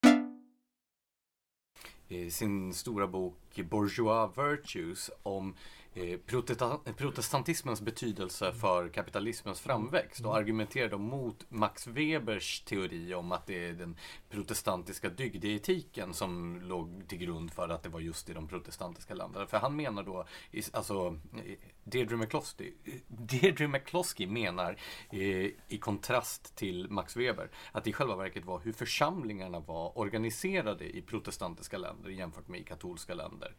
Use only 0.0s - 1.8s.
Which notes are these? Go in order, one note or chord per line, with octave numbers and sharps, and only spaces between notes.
B3 D4 E5 F5 A6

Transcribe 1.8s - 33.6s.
i sin stora bok Bourgeois Virtues om eh, protestantismens betydelse för kapitalismens framväxt och mm. argumenterar då mot Max Webers teori om att det är den protestantiska dygdeetiken som låg till grund för att det var just i de protestantiska länderna. För han menar då, alltså Deirdre McCloskey, Deirdre McCloskey menar eh, i kontrast till Max Weber att det i själva verket var hur församlingarna var organiserade i protestantiska länder jämfört med i katolska länder